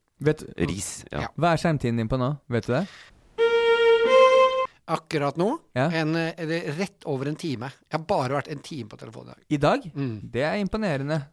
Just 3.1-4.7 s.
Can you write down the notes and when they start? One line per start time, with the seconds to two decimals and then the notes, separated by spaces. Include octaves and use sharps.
3.39 A#4
4.07 C5